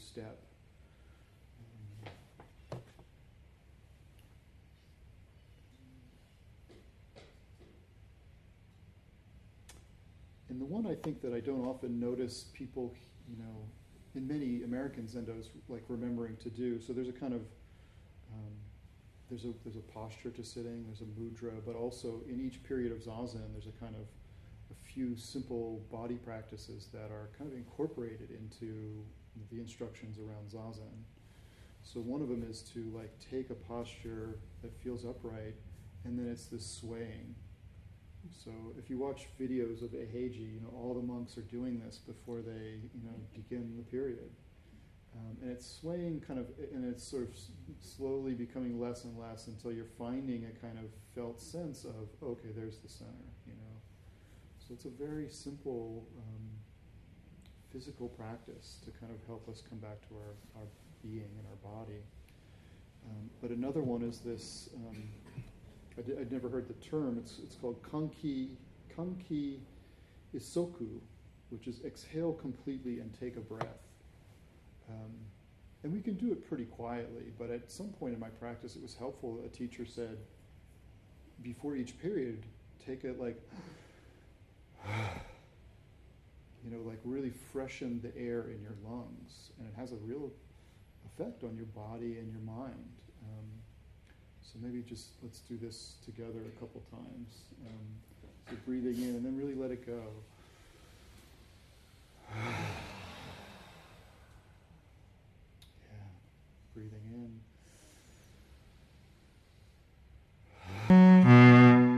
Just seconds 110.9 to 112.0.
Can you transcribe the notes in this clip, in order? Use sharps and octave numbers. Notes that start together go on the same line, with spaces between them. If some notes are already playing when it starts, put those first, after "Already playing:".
Already playing: F#3
B2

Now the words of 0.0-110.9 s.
step? Um, and the one I think that I don't often notice people you know, in many American zendos, like remembering to do. So there's a kind of um, there's a there's a posture to sitting, there's a mudra, but also in each period of zazen, there's a kind of a few simple body practices that are kind of incorporated into the instructions around zazen. So one of them is to like take a posture that feels upright, and then it's this swaying. So if you watch videos of Eiheiji, you know all the monks are doing this before they, you know, begin the period. Um, and it's swaying kind of, and it's sort of slowly becoming less and less until you're finding a kind of felt sense of, okay, there's the center, you know. So it's a very simple um, physical practice to kind of help us come back to our, our being and our body. Um, but another one is this, um, I'd never heard the term, it's, it's called kanki, kanki issoku, which is exhale completely and take a breath. Um, and we can do it pretty quietly, but at some point in my practice, it was helpful. A teacher said, before each period, take it like, you know, like really freshen the air in your lungs. And it has a real effect on your body and your mind. Um, so maybe just let's do this together a couple times. Um, so breathing in and then really let it go. Yeah, breathing in.